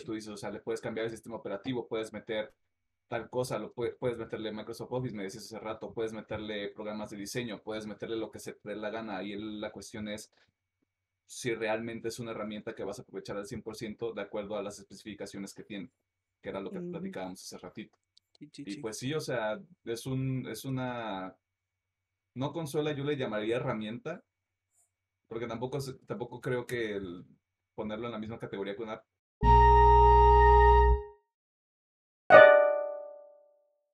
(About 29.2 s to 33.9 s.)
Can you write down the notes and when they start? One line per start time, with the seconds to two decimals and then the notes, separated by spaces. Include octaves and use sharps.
29.43 B1 G#4 A#5
32.30 D5 D#5 F#5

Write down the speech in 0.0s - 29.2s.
tú dices, o sea, le puedes cambiar el sistema operativo, puedes meter tal cosa, lo pue- puedes meterle Microsoft Office, me decías hace rato, puedes meterle programas de diseño, puedes meterle lo que se te dé la gana. Y la cuestión es si realmente es una herramienta que vas a aprovechar al 100% de acuerdo a las especificaciones que tiene, que era lo que platicábamos hace ratito. sí, sí, Y pues sí, o sea, es un, es una, no consola, yo le llamaría herramienta, porque tampoco, tampoco creo que el ponerlo en la misma categoría que una